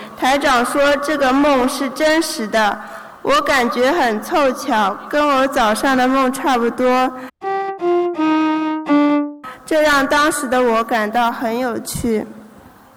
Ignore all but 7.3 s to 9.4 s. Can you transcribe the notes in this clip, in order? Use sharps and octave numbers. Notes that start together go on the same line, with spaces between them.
G4
F4
D#4
D4